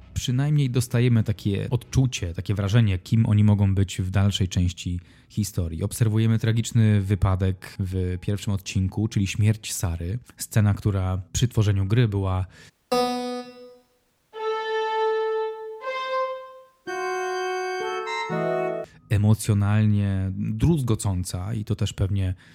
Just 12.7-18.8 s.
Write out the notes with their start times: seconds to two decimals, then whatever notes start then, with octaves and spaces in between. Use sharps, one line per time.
12.92 B3
14.35 A4
15.83 C5
16.87 F4 F#4 G6
17.80 A4
18.06 A#5 C6 E6
18.30 E3 A3 F#4 D#5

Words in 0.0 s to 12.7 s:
Przynajmniej dostajemy takie odczucie, takie wrażenie, kim oni mogą być w dalszej części historii. Obserwujemy tragiczny wypadek w pierwszym odcinku, czyli śmierć Sary. Scena, która przy tworzeniu gry była